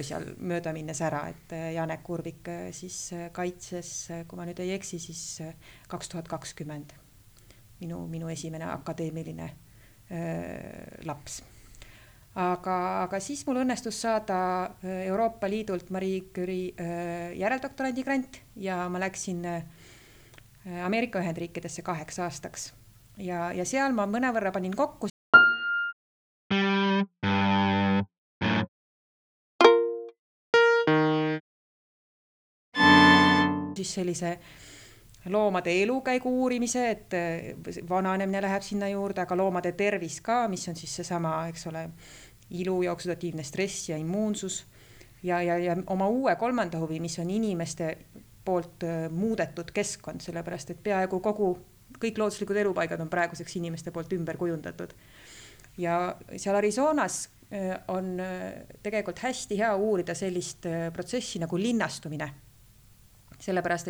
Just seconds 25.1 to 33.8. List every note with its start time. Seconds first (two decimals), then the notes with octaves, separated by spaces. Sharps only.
25.34 F6
26.51 G3
27.23 G2
28.42 F#2 A2
29.61 F4 A#4
30.54 A#4
30.87 D#3
32.77 F#2 D3 B3 A5 C6 A6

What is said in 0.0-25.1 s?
seal mööda minnes ära, et äh, Janek Urvik äh, siis äh, kaitses, kui ma nüüd ei eksi, siis kaks tuhat kakskümmend minu, minu esimene akadeemiline öö, laps. Aga, aga siis mul õnnestus saada Euroopa Liidult Marie Curie järeldoktorandi grant ja ma läksin Ameerika Ühendriikidesse kaheks aastaks ja, ja seal ma mõnevõrra panin kokku